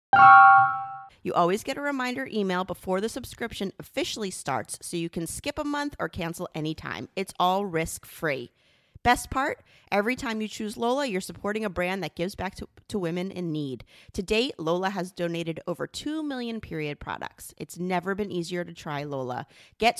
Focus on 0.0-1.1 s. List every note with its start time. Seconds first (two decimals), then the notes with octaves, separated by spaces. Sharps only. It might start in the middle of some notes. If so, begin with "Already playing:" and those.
0.13 G5
0.16 F6
0.19 C#6
0.22 E6